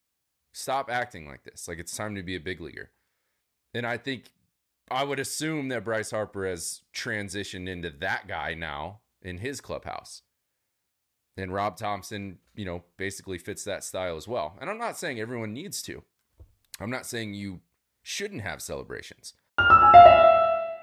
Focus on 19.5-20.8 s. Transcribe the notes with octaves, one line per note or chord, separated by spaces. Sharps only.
F6
E6
G#5
F5
E5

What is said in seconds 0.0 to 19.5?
stop acting like this, like it's time to be a big leaguer, and I think I would assume that Bryce Harper has transitioned into that guy now in his clubhouse. And Rob Thompson, you know, basically fits that style as well. And I'm not saying everyone needs to. I'm not saying you shouldn't have celebrations.